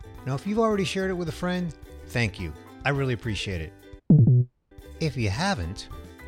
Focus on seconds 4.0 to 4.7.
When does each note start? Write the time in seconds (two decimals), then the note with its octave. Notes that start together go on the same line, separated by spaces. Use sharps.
4.10 D3
4.19 A2
4.27 B2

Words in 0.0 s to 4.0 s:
Now, if you've already shared it with a friend, thank you. I really appreciate it.